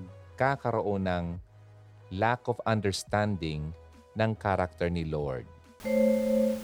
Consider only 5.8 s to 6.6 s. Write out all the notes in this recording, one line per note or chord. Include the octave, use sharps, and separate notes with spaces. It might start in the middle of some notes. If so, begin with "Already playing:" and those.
A3 C5 C#5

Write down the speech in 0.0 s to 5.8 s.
pagkakaroon ng lack of understanding ng character ni Lord